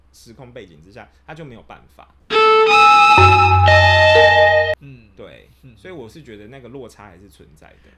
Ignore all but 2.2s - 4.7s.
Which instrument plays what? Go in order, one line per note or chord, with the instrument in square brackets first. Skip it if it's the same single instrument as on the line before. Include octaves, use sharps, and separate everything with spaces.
[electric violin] A4
[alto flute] G#5 [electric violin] D#6 E6
[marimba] F#2
[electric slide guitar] D#5 [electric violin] A5
[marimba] A#4 [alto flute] G#5